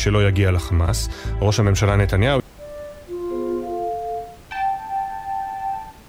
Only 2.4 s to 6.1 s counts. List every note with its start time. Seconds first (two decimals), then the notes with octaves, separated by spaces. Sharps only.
2.58 D5
3.07 F4
3.30 B3 G#4 C5
3.62 A4 F5
4.51 G5 A5